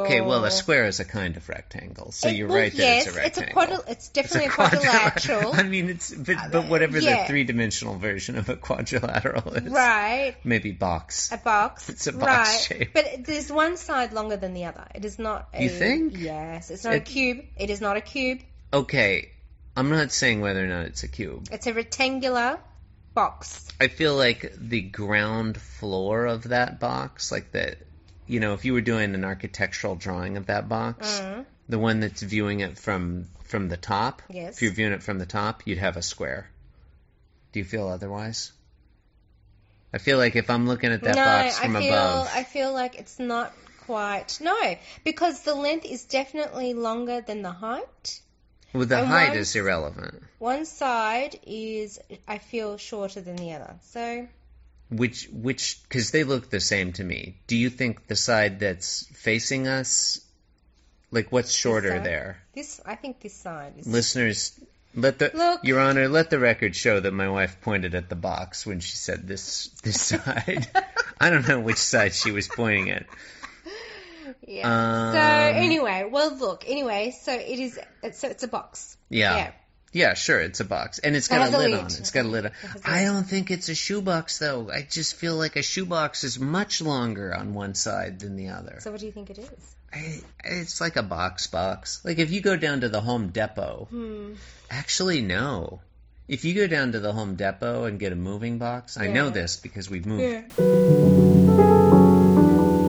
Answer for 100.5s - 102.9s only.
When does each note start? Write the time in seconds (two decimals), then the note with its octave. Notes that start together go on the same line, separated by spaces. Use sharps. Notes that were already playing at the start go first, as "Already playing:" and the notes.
100.58 F#3 B4
100.73 F#3
100.88 D3
101.03 F#2
101.17 F#3
101.32 F#2
101.47 B3 A4
101.58 B3 G#4
101.69 A4
101.77 C#3
101.92 F#3 C#4
102.07 B3
102.22 F#3
102.36 E2 D4
102.51 B3
102.59 D4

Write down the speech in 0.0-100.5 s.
okay, well, a square is a kind of rectangle, so It- you're well, right that yes, it's a it's a rectangle. quadri- It's definitely a quadrilateral. I mean, it's but, uh, but whatever yeah. the three-dimensional version of a quadrilateral is, right. Maybe box. A box. It's a box right. shape. But there's one side longer than the other. It is not a. You think? Yes. It's not a cube. It is not a cube. Okay, I'm not saying whether or not it's a cube. It's a rectangular box. I feel like the ground floor of that box, like the, you know, if you were doing an architectural drawing of that box, Mm. the one that's viewing it from from the top. Yes. If you're viewing it from the top, you'd have a square. Do you feel otherwise? I feel like if I'm looking at that no, box I from feel above, I feel like it's not quite. No, because the length is definitely longer than the height. Well, the and height one- is irrelevant. One side is, I feel, shorter than the other. So Which which because they look the same to me. Do you think the side that's facing us, like what's shorter side? there? This, I think this side is. Listeners, let the Look. Your Honor, let the record show that my wife pointed at the box when she said this this side. I don't know which side she was pointing at. Yeah. Um, so anyway, well, look. Anyway, so it is. It's, so it's a box. Yeah. Yeah. Yeah, sure, it's a box. And it's It got a lid lid. on it. It's got a lid on I don't think it's a shoebox though. I just feel like a shoebox is much longer on one side than the other. So what do you think it is? I, it's like a box box. Like if you go down to the Home Depot, Hmm. actually no. If you go down to the Home Depot and get a moving box, I know this because we've moved Yeah.